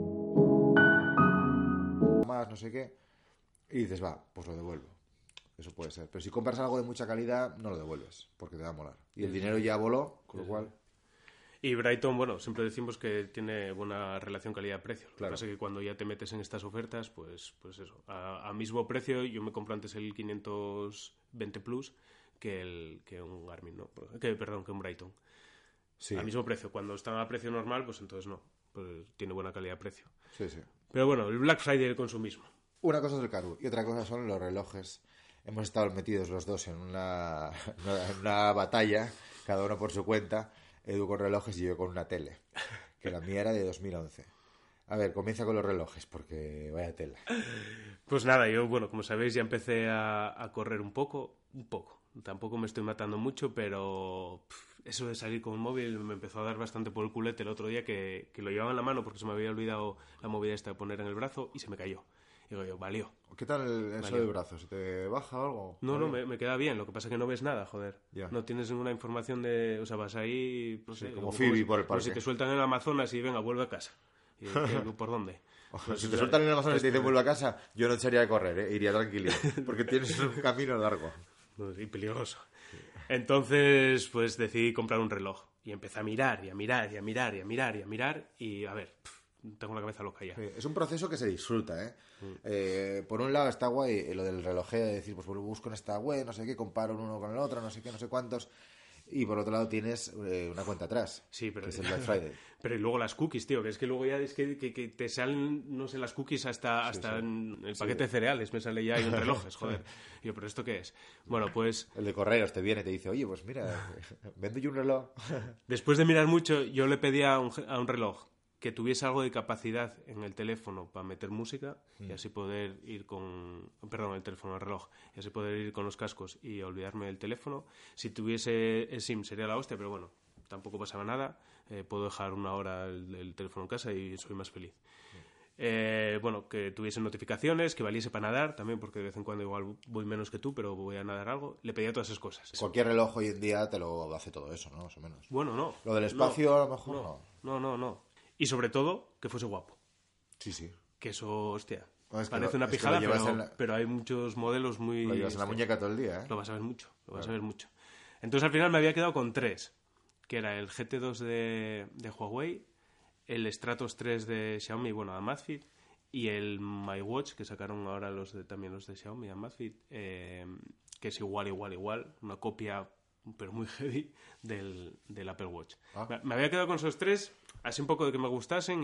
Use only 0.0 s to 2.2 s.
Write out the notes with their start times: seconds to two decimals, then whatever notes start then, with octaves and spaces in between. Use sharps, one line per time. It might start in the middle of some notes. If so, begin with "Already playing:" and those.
Already playing: F#2 E3 G#3
0.35 C#3 E3 G#3 C#4
0.77 F#6
1.17 E2 C#3 F#3 D#6
2.01 E3 A3 C#4